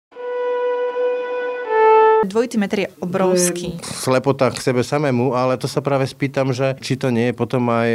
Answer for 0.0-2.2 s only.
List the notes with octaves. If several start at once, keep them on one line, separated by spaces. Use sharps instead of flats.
B4
B4
A4